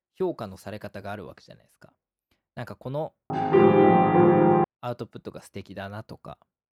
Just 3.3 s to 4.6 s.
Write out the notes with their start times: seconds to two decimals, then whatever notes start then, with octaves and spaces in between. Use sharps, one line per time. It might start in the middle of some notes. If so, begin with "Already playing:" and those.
Already playing: G#1
3.52 G#2 F3 G4
3.84 G#1
4.14 G#2 F3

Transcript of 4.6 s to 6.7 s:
アウトプットが素敵だなとか、